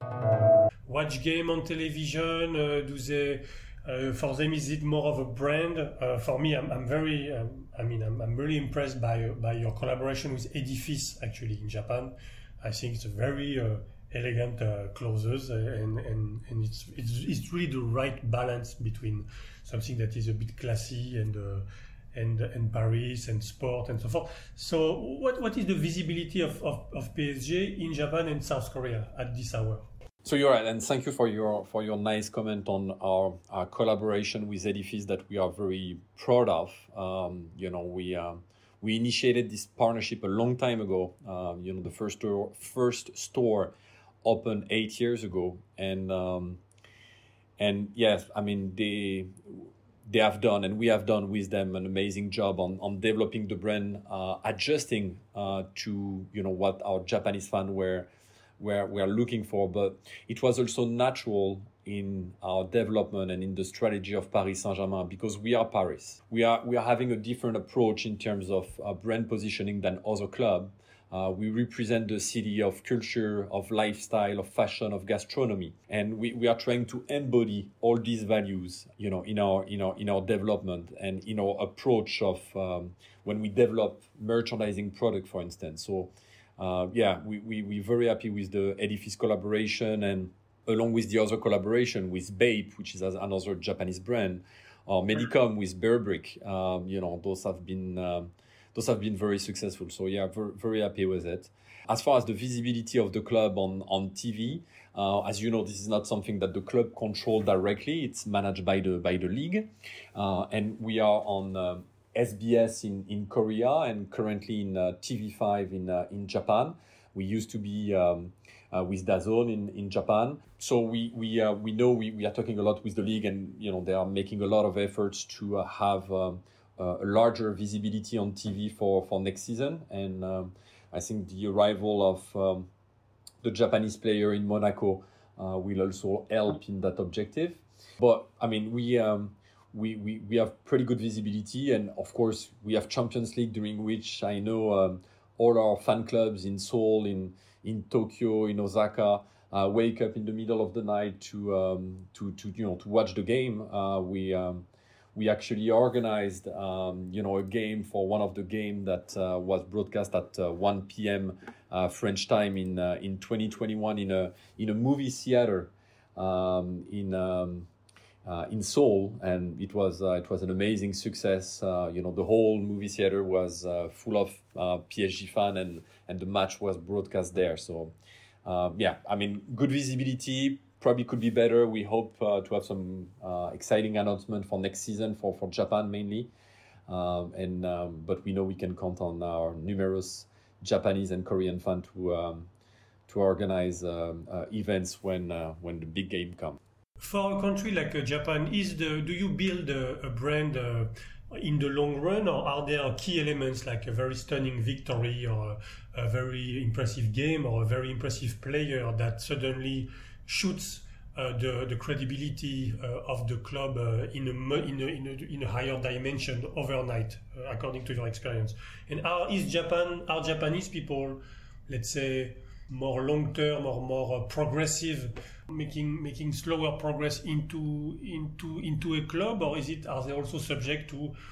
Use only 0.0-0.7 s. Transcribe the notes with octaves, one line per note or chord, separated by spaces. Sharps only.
B2
B2
A2
G#2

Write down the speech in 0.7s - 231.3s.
watch game on television? Uh, do they for them, is it more of a brand? Uh, for me, I'm, I'm very, um, I mean, I'm, I'm really impressed by by your collaboration with Edifice actually in Japan. I think it's a very uh, elegant uh, clothes uh, and, and, and it's, it's, it's really the right balance between something that is a bit classy and uh, and and Paris and sport and so forth. So what what is the visibility of, of, of PSG in Japan and South Korea at this hour? So you're right, and thank you for your for your nice comment on our, our collaboration with Edifice that we are very proud of. Um, you know, we uh, we initiated this partnership a long time ago. Um, you know, the first store first store opened eight years ago, and um, and yes, I mean they they have done and we have done with them an amazing job on, on developing the brand, uh, adjusting uh, to you know what our Japanese fans were were, were looking for, but it was also natural in our development and in the strategy of Paris Saint-Germain because we are Paris. We are we are having a different approach in terms of uh, brand positioning than other club. Uh, we represent the city of culture, of lifestyle, of fashion, of gastronomy, and we, we are trying to embody all these values, you know, in our in our in our development and in our approach of um, when we develop merchandising product, for instance. So uh, yeah, we, we, we're very happy with the Edifice collaboration and along with the other collaboration with Bape, which is another Japanese brand, or Medicom with Burberry. Um, you know, those have been um, those have been very successful. So yeah, very, very happy with it. As far as the visibility of the club on on TV, uh, as you know, this is not something that the club control directly. It's managed by the by the league, uh, and we are on um, SBS in, in Korea and currently in uh, TV5 in, uh, in Japan. We used to be um, uh, with DAZN in, in Japan. So we, we, uh, we know we, we are talking a lot with the league and, you know, they are making a lot of efforts to uh, have um, uh, a larger visibility on TV for, for next season. And um, I think the arrival of um, the Japanese player in Monaco will also help in that objective. But I mean, we, um, we, we, we have pretty good visibility. And of course, we have Champions League during which I know um, all our fan clubs in Seoul, in, in Tokyo, in Osaka, uh, wake up in the middle of the night to, um, to, to, you know, to watch the game. Uh, we, um, we actually organized, um, you know, a game for one of the game that uh, was broadcast at uh, 1 p.m. Uh, French time in, in 2021 in a, in a movie theater um, in, um, uh, in Seoul, and it was uh, it was an amazing success. Uh, you know, the whole movie theater was uh, full of uh, PSG fan, and and the match was broadcast there. So, um, yeah, I mean, good visibility. Probably could be better. We hope uh, to have some exciting announcement for next season for for Japan mainly, um, and um, but we know we can count on our numerous Japanese and Korean fans to um, to organize um, events when when the big game comes. For a country like uh, Japan, is the do you build a, a brand uh, in the long run, or are there key elements like a very stunning victory, or a, a very impressive game, or a very impressive player that suddenly shoots uh, the the credibility uh, of the club uh, in a, in a in a in a higher dimension overnight, uh, according to your experience? And are is Japan are Japanese people, let's say, more long term or more progressive? making making slower progress into into into a club, or is it are they also subject to